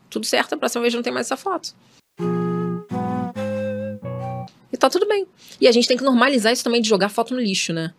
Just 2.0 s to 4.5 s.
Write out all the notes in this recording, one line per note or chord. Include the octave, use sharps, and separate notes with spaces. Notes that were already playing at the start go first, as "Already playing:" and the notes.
B2 F3 G#4
G#2 B2 F#3 B3
G#2 C5
F#2 B2 C#5
G5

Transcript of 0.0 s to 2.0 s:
Tudo certo, a próxima vez não tem mais essa foto.